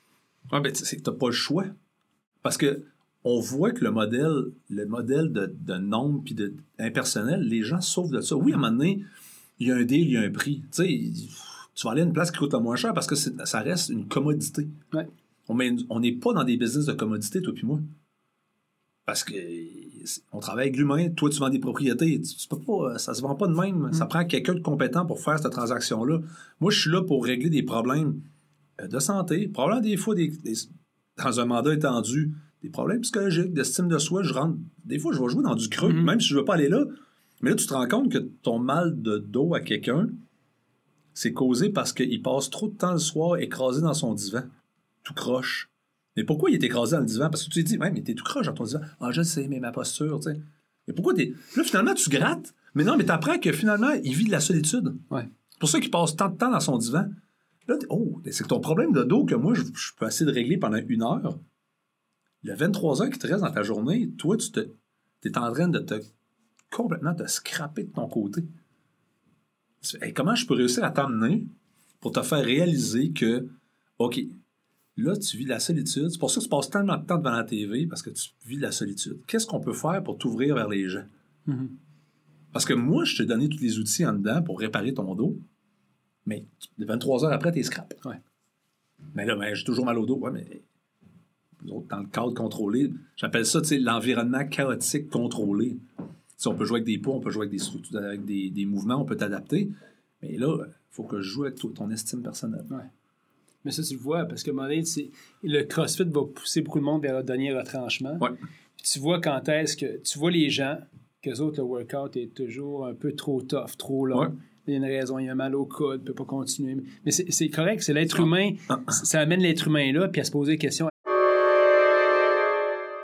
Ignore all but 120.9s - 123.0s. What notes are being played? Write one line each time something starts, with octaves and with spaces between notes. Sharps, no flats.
D#4 F#4 G#4 A4 C5 D5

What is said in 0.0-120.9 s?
Ah, ben, c'est que t'as pas le choix. Parce que on voit que le modèle, le modèle de, de nombre puis de impersonnel, les gens souffrent de ça. Oui, à un moment donné, il y a un deal, il y a un prix. Tu sais, tu vas aller à une place qui coûte moins cher parce que ça reste une commodité. Ouais. On n'est pas dans des business de commodité, toi puis moi. Parce que on travaille avec l'humain, toi tu vends des propriétés, tu, tu peux pas, ça se vend pas de même. Ça prend quelqu'un de compétent pour faire cette transaction-là. Moi, je suis là pour régler des problèmes euh, de santé, probablement des fois des, des- dans un mandat étendu, des problèmes psychologiques, d'estime de soi. Je rentre, des fois, je vais jouer dans du creux, Mhm. même si je veux pas aller là. Mais là, tu te rends compte que ton mal de dos à quelqu'un, c'est causé parce qu'il passe trop de temps le soir écrasé dans son divan, tout croche. Mais pourquoi il est écrasé dans le divan? Parce que tu te dis, ouais, mais t'es tout croche dans ton divan. Ah, je le sais, mais ma posture, tu sais. Mais pourquoi t'es. Là, finalement, tu grattes? Mais non, mais t'apprends que finalement, il vit de la solitude. Ouais. C'est pour ça qu'il passe tant de temps dans son divan. Là, oh, c'est que ton problème de dos que moi, je, je peux essayer de régler pendant une heure. A 23 heures qui te restent dans ta journée. Toi, tu te, es en train de te complètement te scraper de ton côté. Hey, comment je peux réussir à t'emmener pour te faire réaliser que, OK, là, tu vis de la solitude. C'est pour ça que tu passes tellement de temps devant la TV parce que tu vis de la solitude. Qu'est-ce qu'on peut faire pour t'ouvrir vers les gens? Mhm. Parce que moi, je t'ai donné tous les outils en dedans pour réparer ton dos, mais tu- 23 heures après, t'es scrap. Ouais. Mais là, ben, j'ai toujours mal au dos. Ouais, mais nous autres, dans le cadre contrôlé, j'appelle ça l'environnement chaotique contrôlé. On peut jouer avec des poids, on peut jouer avec des structures, avec des, des mouvements, on peut t'adapter. Mais là, il faut que je joue avec ton- ton estime personnelle. Mais ça, tu le vois, parce que donné, le CrossFit va pousser beaucoup de monde vers le dernier retranchement. Ouais. Tu vois quand est-ce que. Tu vois les gens, qu'eux autres, le workout est toujours un peu trop tough, trop long. Ouais. Il y a une raison, il a mal au coude, il peut pas continuer. Mais c'est correct, c'est l'être humain. Ça amène l'être humain là, puis à se poser des questions.